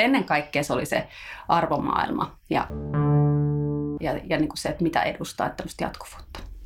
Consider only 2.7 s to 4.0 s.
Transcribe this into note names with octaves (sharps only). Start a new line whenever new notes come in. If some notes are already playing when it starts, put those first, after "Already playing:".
Already playing: D2
D3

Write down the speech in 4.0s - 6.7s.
ja, ja niin kuin se, että mitä edustaa että tämmöistä jatkuvuutta.